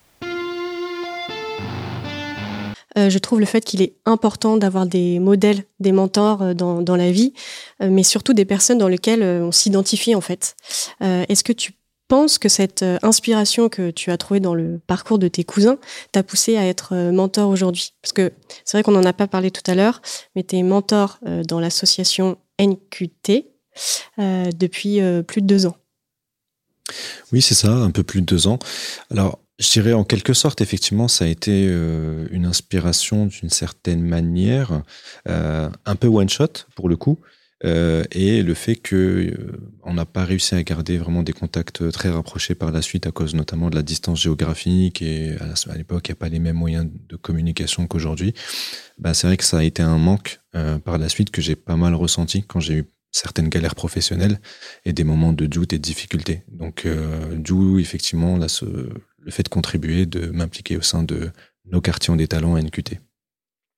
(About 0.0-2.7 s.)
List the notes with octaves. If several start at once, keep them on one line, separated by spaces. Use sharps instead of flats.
F4
F5
A4
G2 B2
D4
G#2 D4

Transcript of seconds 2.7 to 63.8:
euh, je trouve le fait qu'il est important d'avoir des modèles, des mentors euh, dans, dans la vie, euh, mais surtout des personnes dans lesquelles on s'identifie en fait. Est-ce que tu penses que cette inspiration que tu as trouvée dans le parcours de tes cousins t'a poussé à être mentor aujourd'hui? Parce que c'est vrai qu'on n'en a pas parlé tout à l'heure, mais tu es mentor dans l'association NQT depuis plus de deux ans. Oui, c'est ça, un peu plus de deux ans. Alors, je dirais en quelque sorte, effectivement, ça a été euh, une inspiration d'une certaine manière, euh, un peu one shot pour le coup, euh, et le fait que on n'a pas réussi à garder vraiment des contacts très rapprochés par la suite à cause notamment de la distance géographique et à l'époque il n'y a pas les mêmes moyens de communication qu'aujourd'hui. Bah, c'est vrai que ça a été un manque par la suite que j'ai pas mal ressenti quand j'ai eu certaines galères professionnelles et des moments de doute et de difficulté. Donc, euh, d'où effectivement là, le fait de contribuer, de m'impliquer au sein de nos quartiers des talents à NQT.